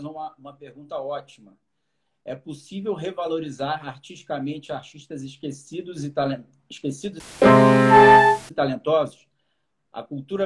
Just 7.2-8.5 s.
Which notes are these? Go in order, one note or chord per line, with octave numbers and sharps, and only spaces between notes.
C3 G#3 C4
G#4 A5